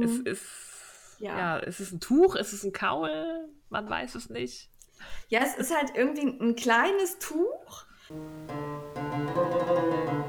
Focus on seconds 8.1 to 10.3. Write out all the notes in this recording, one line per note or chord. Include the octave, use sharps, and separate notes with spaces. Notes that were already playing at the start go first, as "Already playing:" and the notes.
Already playing: D#3
D3
D3
D3
E3
F3
E3
F3
E3
F3
E3
D#3
D3